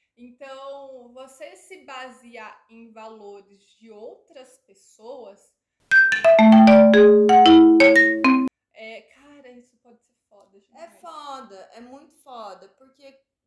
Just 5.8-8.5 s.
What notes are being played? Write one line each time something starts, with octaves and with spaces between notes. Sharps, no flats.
G6
A6
E5
A3
G5
D5
G#4
F#5
E4
C#5
A#6
C4